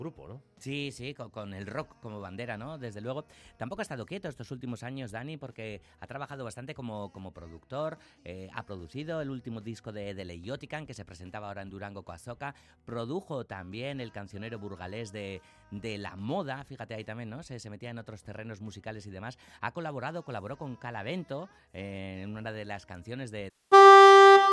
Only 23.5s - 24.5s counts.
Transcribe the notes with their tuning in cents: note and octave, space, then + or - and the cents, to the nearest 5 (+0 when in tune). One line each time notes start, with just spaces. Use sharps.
G4 +5